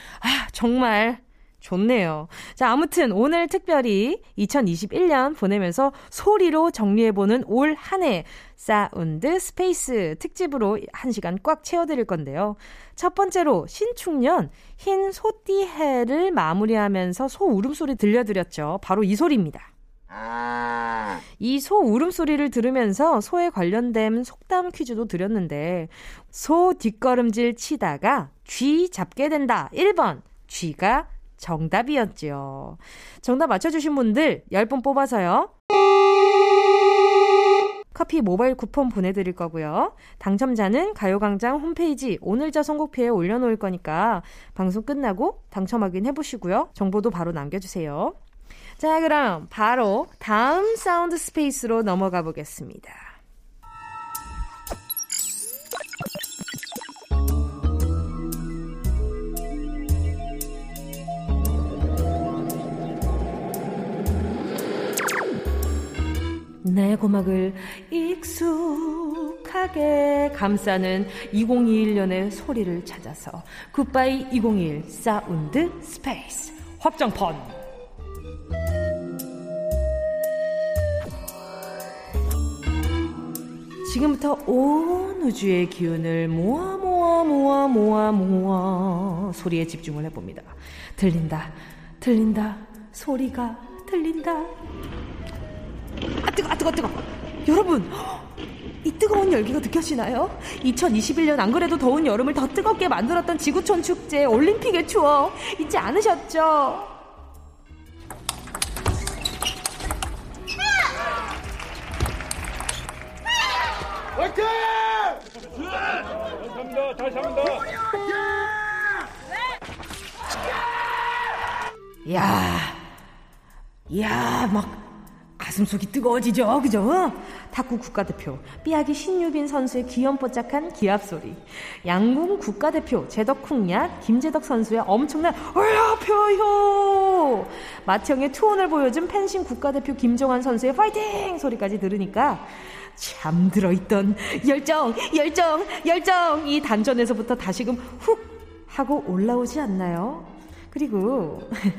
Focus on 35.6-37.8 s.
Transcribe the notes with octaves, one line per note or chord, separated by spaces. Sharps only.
G4 G#4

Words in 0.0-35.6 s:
아 정말 좋네요. 자, 아무튼 오늘 특별히 2021년 보내면서 소리로 정리해보는 올 한 해 사운드 스페이스 특집으로 한 시간 꽉 채워드릴 건데요. 첫 번째로 신축년 흰 소띠해를 마무리하면서 소 울음소리 들려드렸죠. 바로 이 소리입니다. 이소 울음소리를 들으면서 소에 관련된 속담 퀴즈도 드렸는데 소 뒷걸음질 치다가 쥐 잡게 된다. 1번 쥐가 정답이었죠. 정답 맞춰주신 분들 10분 뽑아서요.